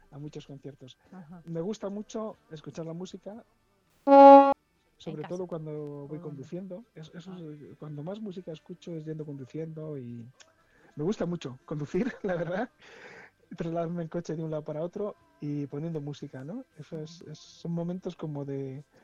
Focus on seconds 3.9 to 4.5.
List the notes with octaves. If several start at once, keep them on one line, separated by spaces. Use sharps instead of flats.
C#4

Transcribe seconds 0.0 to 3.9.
muchos conciertos. Me gusta mucho escuchar la música,